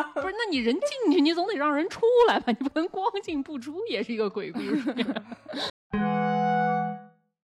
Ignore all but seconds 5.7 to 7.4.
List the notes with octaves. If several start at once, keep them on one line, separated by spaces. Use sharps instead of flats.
E3 G#3 F#5